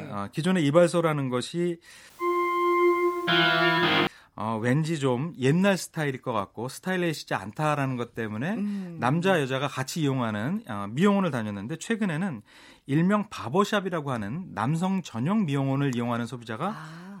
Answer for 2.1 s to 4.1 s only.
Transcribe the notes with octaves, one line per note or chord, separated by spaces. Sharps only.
F4 C6
E3 F5
D#3 C4